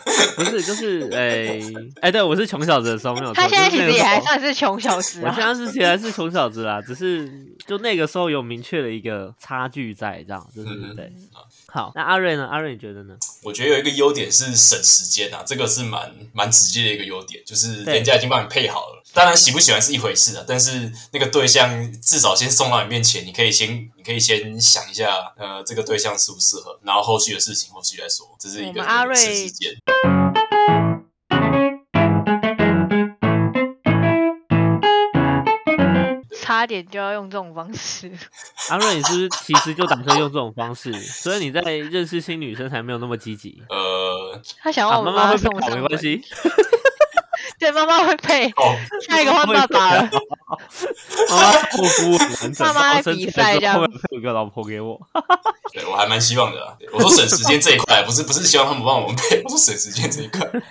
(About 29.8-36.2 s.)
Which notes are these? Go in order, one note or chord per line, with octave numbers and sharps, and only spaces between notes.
C5
F#2 C#3
A4
G#4
A2 E3
E2 C#3 F#4
A3
C#4
G#2 E3 E4
G#3
A3
F#2 E3 G#3
G#3
A2 E3 A3
C4
A2 E3 D#4
E4
A2 E3
G#4
E2 C#3 E3
A4
D#4
F#2 E3 C#4
C4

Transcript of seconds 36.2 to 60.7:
对，差点就要用这种方式，阿瑞，你是不是其实就打算用这种方式？所以你在认识新女生才没有那么积极。呃，啊，他想要我妈妈会配好送上门，没关系，对，妈妈会配，哦，下一个换爸爸了。妈妈后夫很完整，妈妈比赛这样。一个老婆给我。对我还蛮希望的我说省时间这一块，不是不是希望他们帮我们配，我说省时间这一块。